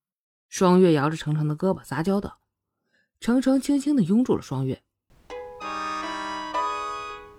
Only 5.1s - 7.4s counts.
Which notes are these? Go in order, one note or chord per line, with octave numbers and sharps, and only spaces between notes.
G#4 B4
G3 D#4 G#4 C#5 D#6
E4 B5
G#4 B4 D5 E5 B5 C#6 D#6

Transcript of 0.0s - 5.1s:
双月摇着程程的胳膊撒娇道。程程轻轻的拥住了双月，